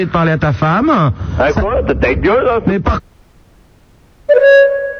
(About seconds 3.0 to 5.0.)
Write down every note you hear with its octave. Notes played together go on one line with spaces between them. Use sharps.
D5
B4
C#5